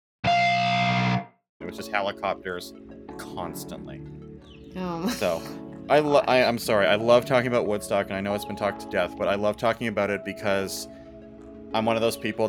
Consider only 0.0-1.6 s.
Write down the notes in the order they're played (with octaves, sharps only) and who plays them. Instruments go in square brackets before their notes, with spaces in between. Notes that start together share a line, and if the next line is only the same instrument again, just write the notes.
[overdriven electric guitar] B1 F5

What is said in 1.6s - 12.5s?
It was just helicopters constantly. Oh. So, I, lo- I I'm sorry. I love talking about Woodstock, and I know it's been talked to death, but I love talking about it because I'm one of those people